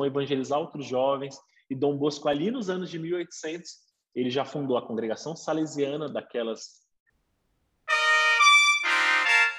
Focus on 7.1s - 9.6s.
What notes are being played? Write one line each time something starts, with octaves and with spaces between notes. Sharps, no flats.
A#4 D5 D#5
D6
C4 D4 D#4 F4 G4
A#4 C#5 F5 A5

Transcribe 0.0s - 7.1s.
evangelizar outros jovens, e Dom Bosco, ali nos anos de 1800, ele já fundou a congregação salesiana daquelas